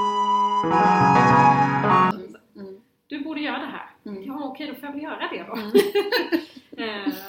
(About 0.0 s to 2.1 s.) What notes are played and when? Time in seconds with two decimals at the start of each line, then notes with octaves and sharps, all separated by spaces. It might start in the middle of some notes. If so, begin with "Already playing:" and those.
Already playing: G#3 B5
0.63 E3
0.70 F#3 G#5
0.80 G#3
0.85 F#3
1.00 C#3
1.15 B2
1.30 C#3
1.84 G#3
1.89 F#3 C#6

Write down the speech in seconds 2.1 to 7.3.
Mm. Mm. Du borde göra det här. Mm. Ja okej, då får jag väl göra det då. Mm. eh,